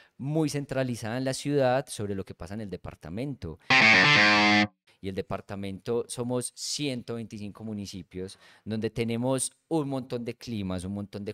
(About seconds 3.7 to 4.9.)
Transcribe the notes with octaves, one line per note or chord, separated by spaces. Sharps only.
C3
A2
F#2
D3
G#2